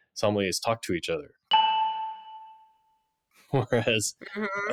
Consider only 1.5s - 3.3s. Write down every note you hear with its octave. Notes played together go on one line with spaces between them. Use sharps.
A5 F#7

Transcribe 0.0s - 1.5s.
sommeliers talk to each other,